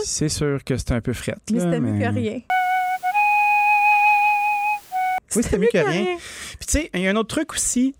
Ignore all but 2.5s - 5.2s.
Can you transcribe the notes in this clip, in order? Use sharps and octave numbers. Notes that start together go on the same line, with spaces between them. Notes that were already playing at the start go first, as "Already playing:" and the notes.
Already playing: F#5
F#5
G#5
F#5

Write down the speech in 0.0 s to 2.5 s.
C'est sûr que c'est un peu fret. Mais là, c'était mieux que rien.